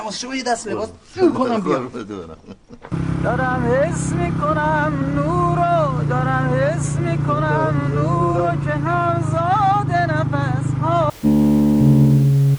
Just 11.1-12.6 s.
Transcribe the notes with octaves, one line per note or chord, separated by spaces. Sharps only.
D2
C#3